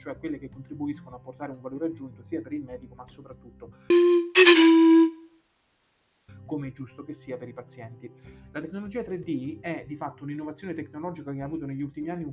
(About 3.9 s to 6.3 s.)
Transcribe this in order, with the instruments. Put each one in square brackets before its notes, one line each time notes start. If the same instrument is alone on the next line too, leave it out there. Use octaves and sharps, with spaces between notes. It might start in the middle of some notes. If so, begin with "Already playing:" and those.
Already playing: [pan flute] F4
F#4
F4
E4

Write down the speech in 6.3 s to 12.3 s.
come è giusto che sia, per i pazienti. La tecnologia 3D è di fatto un'innovazione tecnologica che ha avuto negli ultimi anni un